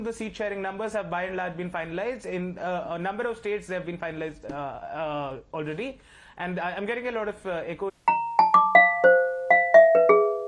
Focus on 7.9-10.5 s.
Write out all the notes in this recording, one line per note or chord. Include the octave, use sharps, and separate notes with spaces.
A#5
A5
D6
F5
C5
F5
E5
B4
G#4